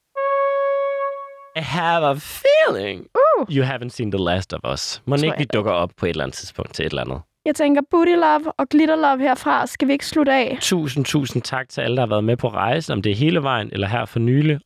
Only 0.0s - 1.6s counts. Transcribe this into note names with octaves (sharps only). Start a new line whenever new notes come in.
C#5